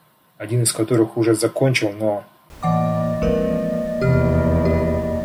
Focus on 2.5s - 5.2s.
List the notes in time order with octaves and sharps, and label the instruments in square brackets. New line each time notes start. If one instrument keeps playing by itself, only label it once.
[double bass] A2 [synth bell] E3 F#5 D6 [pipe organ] A#3 D5 D#5
[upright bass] E3 C4 [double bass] F3 [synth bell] G#3 A#4 B4
[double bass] F1 E2 [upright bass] C3 [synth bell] G4 F6
[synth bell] G4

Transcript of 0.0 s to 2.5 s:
один из которых уже закончил, но